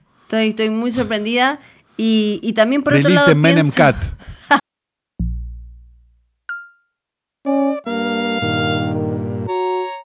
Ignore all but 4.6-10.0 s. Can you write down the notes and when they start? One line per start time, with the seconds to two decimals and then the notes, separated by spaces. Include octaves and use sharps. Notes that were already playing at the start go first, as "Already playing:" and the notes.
5.19 A#1
6.49 F6
7.46 C#4 D5
7.86 G2 A#3 F5
8.42 G2 A#2 D#3
9.48 F#4 C#5 A#5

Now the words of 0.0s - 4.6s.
Estoy, estoy muy sorprendida. Y, y también por otro lado. Menem Cat.